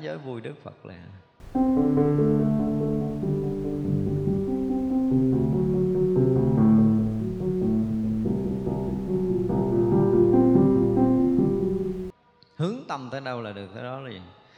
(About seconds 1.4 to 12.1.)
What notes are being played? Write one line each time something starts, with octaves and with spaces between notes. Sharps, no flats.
C4
D3
D3
A3
A3
D3
A3
D3
G3
D3
D3
G2
G3
G3
C4
C4
C4
C3
D2
F#3
F#3
F#3
C3
D2
A2
A2
A2
F#3
F#3
A2
A2
A2
C2
C2
C2
C2
F#3
A#2
C2
A#2
G3
A#2
C4
G3
A#2
C4
A#2
G3
F#3
F#3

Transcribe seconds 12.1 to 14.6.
hướng tâm tới đâu là được tới đó liền.